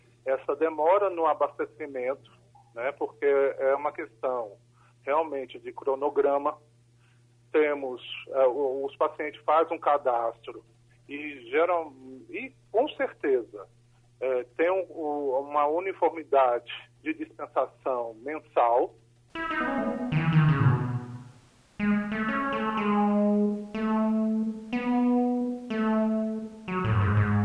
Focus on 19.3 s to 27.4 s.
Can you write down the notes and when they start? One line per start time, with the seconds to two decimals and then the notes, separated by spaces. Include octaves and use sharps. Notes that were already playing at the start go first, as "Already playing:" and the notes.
19.35 E4
19.51 D#4
19.60 B3
19.67 C#4
19.78 A3
19.84 B3
20.12 D#3
20.17 E3
20.33 D#3
20.48 C#3
20.59 A2
20.65 B2
21.80 G#3
22.12 A3
22.28 C#4
22.52 A3
22.77 G#3
23.74 A3
24.73 B3
25.70 A3
26.68 F#3
26.84 A2
26.93 F#2
27.01 G#2
27.17 G#2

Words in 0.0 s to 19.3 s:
essa demora no abastecimento, né, porque é uma questão realmente de cronograma, temos, uh, os pacientes fazem um cadastro e geram, e com certeza uh, tem um, uma uniformidade de dispensação mensal,